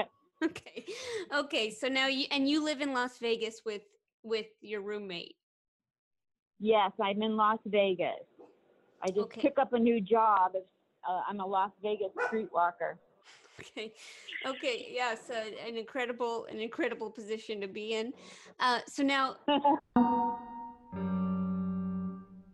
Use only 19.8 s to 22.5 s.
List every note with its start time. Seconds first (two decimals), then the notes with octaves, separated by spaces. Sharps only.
19.96 B3 A#5
20.92 F#2 G3